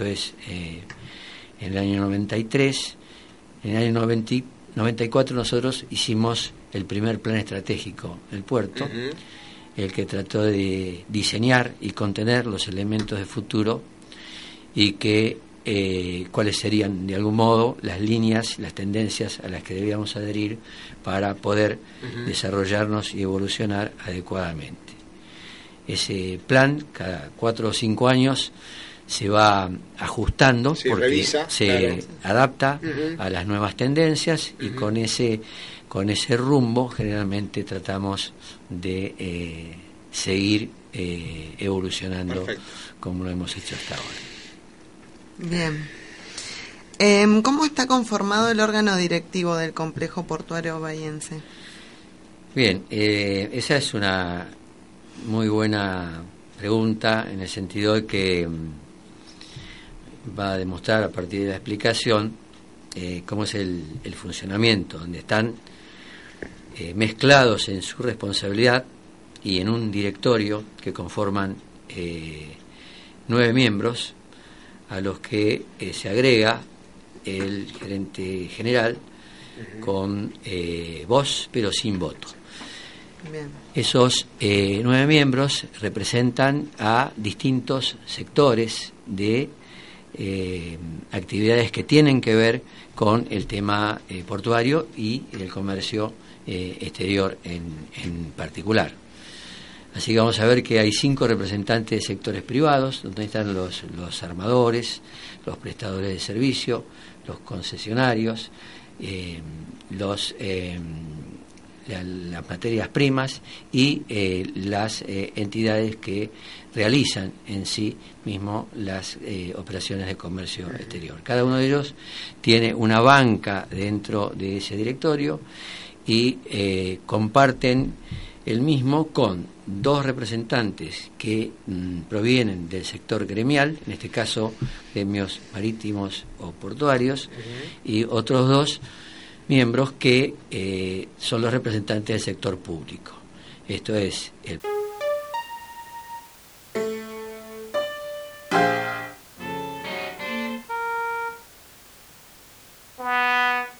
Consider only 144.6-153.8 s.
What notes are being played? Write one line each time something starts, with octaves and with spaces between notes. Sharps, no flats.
G#4
D5
A#5
A3
D5
A#1 G4 G#4 C5 F5 G6
F2 C#3 A4
G3 C#4 D#4 F#4
A#3 D4 A4 C5
A#4
B3